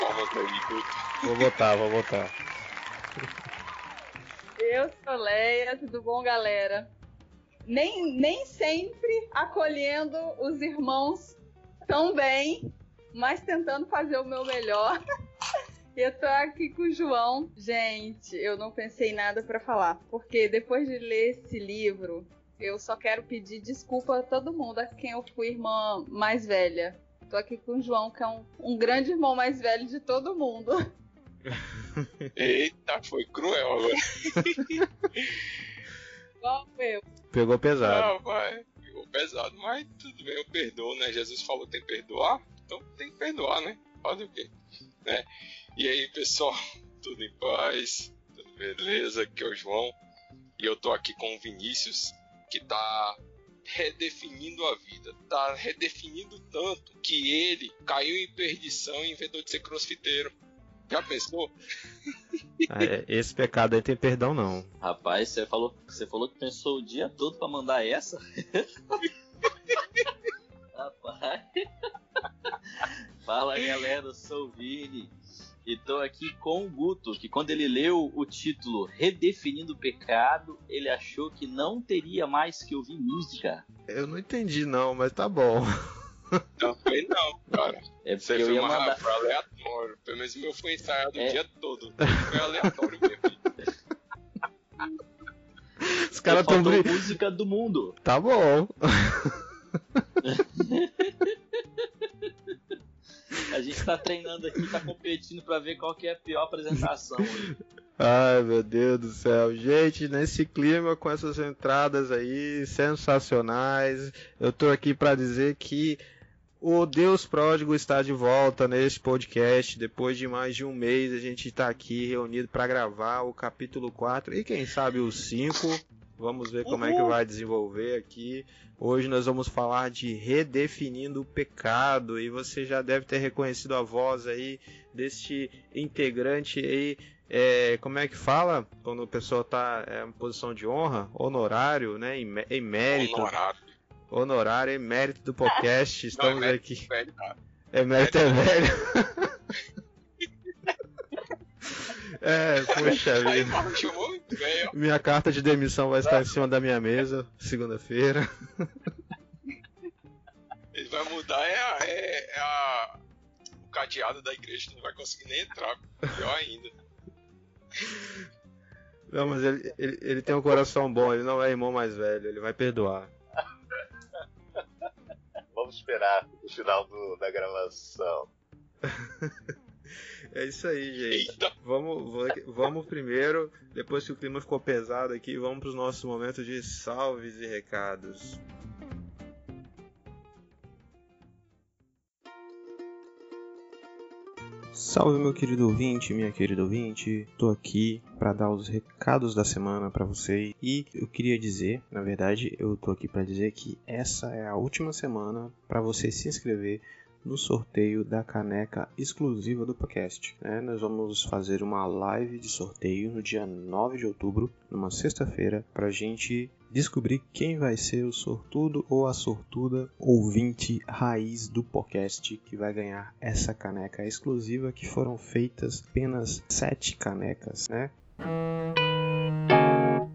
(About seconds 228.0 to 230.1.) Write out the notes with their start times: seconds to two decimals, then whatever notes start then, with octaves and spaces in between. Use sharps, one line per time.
228.20 E3
228.77 D#3 B4
229.50 C#3 A#3 F#4 A4 D#5 G#5